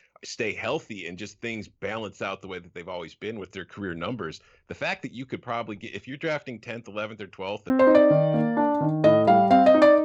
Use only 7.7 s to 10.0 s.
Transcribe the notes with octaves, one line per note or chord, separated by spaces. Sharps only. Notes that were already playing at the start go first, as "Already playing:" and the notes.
Already playing: C4
C5
D#4
D5
D#3
A#3
D4
D#3
A2 D#5
G3 F5
C4 F5
D#5
D#4
D5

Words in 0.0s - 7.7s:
stay healthy and just things balance out the way that they've always been with their career numbers. The fact that you could probably get, if you're drafting 10th, 11th, or 12th, the